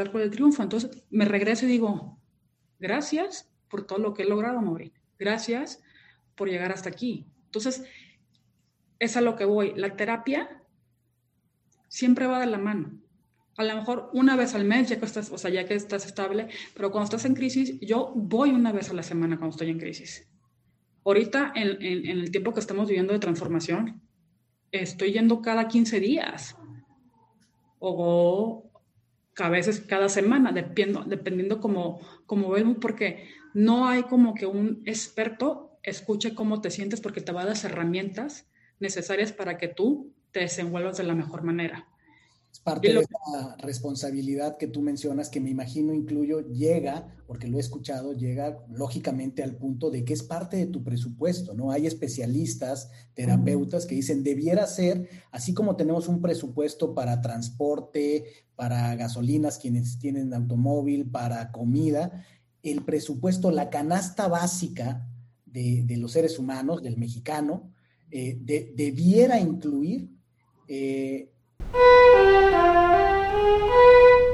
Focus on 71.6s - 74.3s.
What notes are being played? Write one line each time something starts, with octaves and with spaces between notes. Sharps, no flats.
B4
G4
F4
G4
G#4
B4